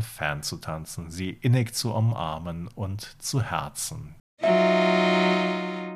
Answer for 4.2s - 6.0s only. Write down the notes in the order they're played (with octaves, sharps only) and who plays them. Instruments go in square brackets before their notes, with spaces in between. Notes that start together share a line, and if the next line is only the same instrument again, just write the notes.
[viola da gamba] F#3 D#4 F4 [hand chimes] E5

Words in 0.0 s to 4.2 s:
Fan zu tanzen, sie innig zu umarmen und zu herzen.